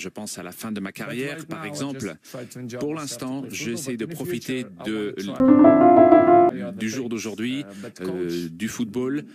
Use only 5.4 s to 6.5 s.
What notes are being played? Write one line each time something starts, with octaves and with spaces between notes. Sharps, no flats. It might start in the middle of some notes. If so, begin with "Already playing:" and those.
Already playing: C4
D4
D4
E4
F4
E4
E4
F4